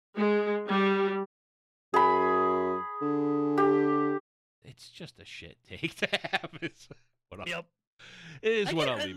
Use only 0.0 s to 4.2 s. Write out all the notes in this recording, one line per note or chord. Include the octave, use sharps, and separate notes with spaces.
G#3
G3
F#2 G#4 B5
D3
G4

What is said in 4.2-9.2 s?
it's just a shit take to have. It's what I'll, Yep. it is I what get- I'll I- leave.